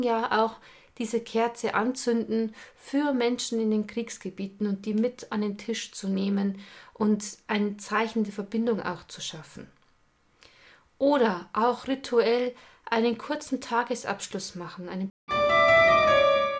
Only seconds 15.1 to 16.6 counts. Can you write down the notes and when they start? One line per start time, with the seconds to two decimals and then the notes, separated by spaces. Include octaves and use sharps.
15.31 D5 D6
15.49 E5
15.68 E5
15.87 D#5
16.03 D5
16.07 C#5